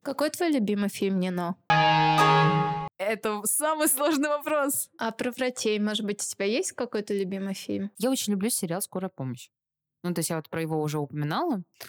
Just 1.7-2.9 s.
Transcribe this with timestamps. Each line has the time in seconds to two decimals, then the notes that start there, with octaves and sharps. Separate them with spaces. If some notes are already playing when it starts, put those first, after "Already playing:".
Already playing: D#3 A#4 D#5 G#5 D#6
2.18 G#4 C#5 A#5 D#6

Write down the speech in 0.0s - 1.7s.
Какой твой любимый фильм «Нино»?